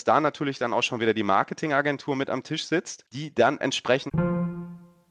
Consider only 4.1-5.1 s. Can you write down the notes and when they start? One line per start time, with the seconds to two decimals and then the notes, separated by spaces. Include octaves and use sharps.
4.14 E3
4.18 F3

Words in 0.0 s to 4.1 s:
da natürlich dann auch schon wieder die Marketingagentur mit am Tisch sitzt, die dann entsprechend